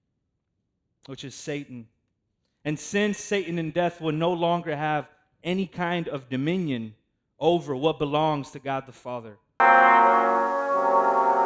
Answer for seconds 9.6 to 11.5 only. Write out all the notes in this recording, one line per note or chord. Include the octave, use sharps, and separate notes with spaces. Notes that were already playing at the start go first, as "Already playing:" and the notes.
Already playing: A#2 F#3 A#3 C4
C#4
C3 F#3 A#3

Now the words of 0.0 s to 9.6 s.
which is Satan. And since Satan, and death will no longer have any kind of dominion over what belongs to God the Father